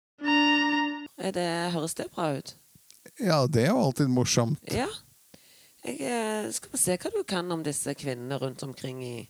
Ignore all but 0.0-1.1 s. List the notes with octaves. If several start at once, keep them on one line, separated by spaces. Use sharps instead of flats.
D4 A#5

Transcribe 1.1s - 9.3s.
Er det, høres det bra ut? Ja, det er jo alltid morsomt. Ja. Jeg eh, skal vi se hva du kan om disse kvinnene rundt omkring i,